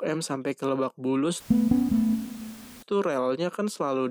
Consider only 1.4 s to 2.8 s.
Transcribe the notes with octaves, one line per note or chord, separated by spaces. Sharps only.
A3 B3
B3 C#4
A3 B3